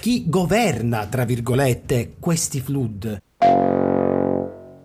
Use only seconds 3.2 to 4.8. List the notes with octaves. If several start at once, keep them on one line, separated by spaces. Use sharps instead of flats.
F#1 F5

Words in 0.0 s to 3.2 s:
Chi governa, tra virgolette, questi flood?